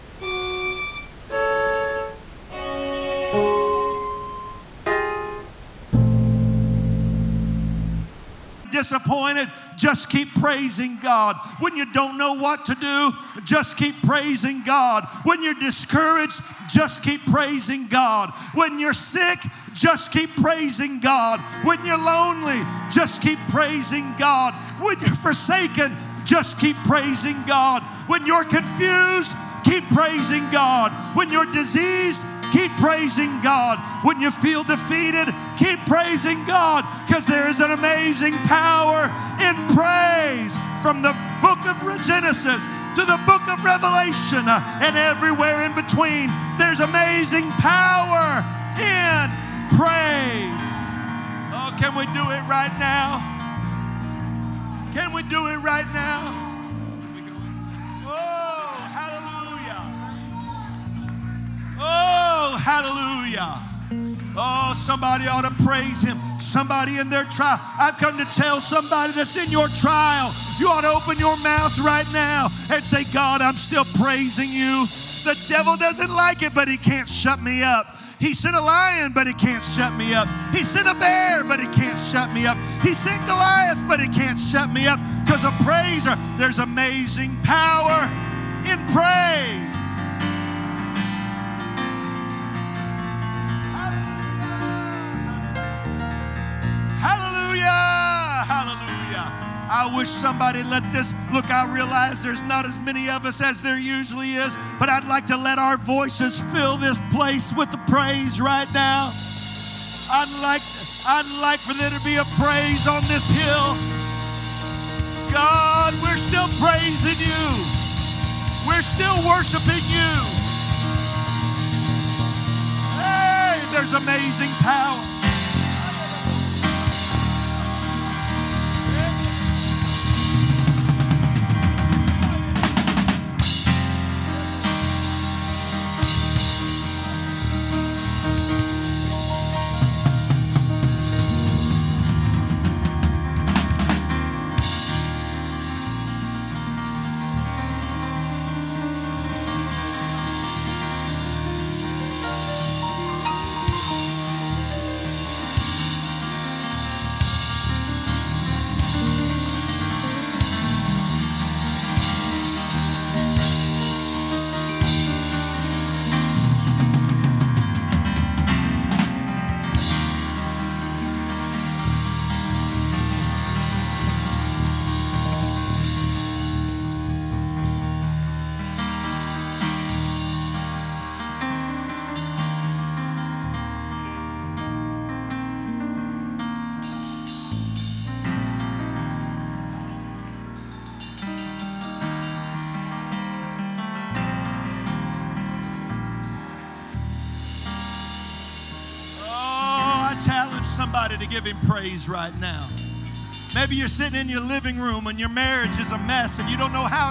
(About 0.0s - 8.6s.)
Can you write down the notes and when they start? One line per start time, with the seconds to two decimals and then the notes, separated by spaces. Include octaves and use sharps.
0.22 F#4 D6
1.30 A4 C#5
2.51 C#4 F#4 D#5
3.33 G#3 C6
4.86 F4 G4 G#4 D#5
5.93 A1 A#2 A3 C4